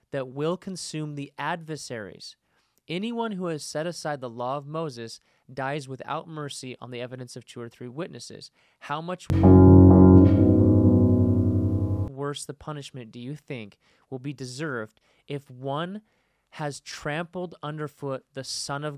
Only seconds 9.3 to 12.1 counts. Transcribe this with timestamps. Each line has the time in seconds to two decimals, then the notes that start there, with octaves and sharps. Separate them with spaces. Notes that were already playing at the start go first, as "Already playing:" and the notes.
Already playing: F#1
9.43 F#2 F#3
9.67 F#1
9.90 F#2 F#3
10.13 G#2
10.36 F#3 B3 D#4
10.59 G#2
10.83 F#3 B3 D#4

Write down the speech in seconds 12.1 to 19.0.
worse the punishment do you think will be deserved if one has trampled underfoot the Son of